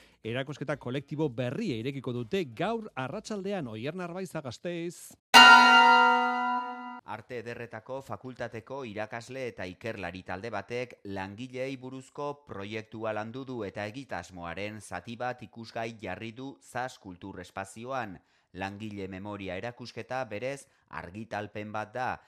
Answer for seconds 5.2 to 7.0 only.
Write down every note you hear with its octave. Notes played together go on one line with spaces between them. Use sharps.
B3 A#5 F6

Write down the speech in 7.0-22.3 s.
Arte ederretako fakultateko irakasle eta ikerlari talde batek langileei buruzko proiektua landu du eta egitasmoaren zati bat ikusgai jarri du ZAS kultur espazioan. Langile memoria erakusketa berez argitalpen bat da,